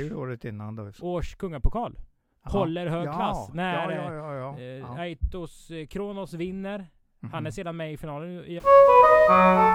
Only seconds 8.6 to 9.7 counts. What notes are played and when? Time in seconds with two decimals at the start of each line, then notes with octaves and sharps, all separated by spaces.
8.66 C#5
8.88 B4
9.03 D#5
9.28 F#3
9.56 A4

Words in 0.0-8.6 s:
års, året innan då. års kungapokal. Håller hög ja, klass. När, ja, ja, ja, ja. Eh. Aitos eh, Kronos vinner. Han är Mhm. sedan med i finalen